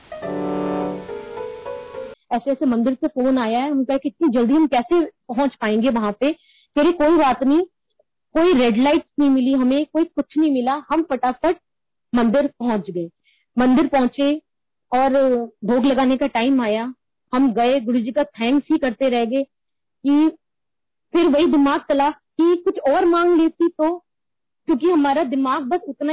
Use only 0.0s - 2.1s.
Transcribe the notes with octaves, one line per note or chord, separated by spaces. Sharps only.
D#5
G2 D3 F#3 D5 E5
A4 B4
G#4 A#4
A4 B4
B4 C#5
A#4 C5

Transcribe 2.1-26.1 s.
ऐसे ऐसे मंदिर से फ़ोन आया है, उनका कितनी जल्दी हम कैसे पहुँच पाएँगे वहाँ पे? तेरी कोई बात नहीं, कोई रेड लाइट नहीं मिली हमें, कोई कुछ नहीं मिला, हम फटाफट मंदिर पहुँच गए। मंदिर पहुँचे और भोग लगाने का टाइम आया। हम गए गुरु जी का थैंक्स ही करते रह गए कि फिर वही दिमाग चला कि कुछ और मांग लेती तो क्योंकि हमारा दिमाग बस उतना